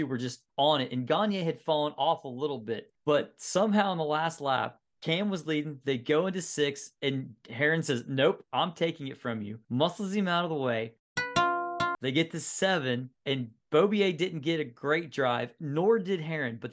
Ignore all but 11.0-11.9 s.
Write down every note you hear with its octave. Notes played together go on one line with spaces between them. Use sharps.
B4
F4
F4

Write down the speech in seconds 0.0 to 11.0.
were just on it. And Gagne had fallen off a little bit. But somehow in the last lap, Cam was leading. They go into six, and Herrin says, Nope, I'm taking it from you. Muscles him out of the way.